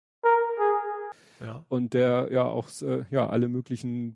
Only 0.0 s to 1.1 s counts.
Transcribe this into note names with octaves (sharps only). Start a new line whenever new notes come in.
A#4
G#4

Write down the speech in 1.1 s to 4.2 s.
Ja. und der ja auch äh, ja alle möglichen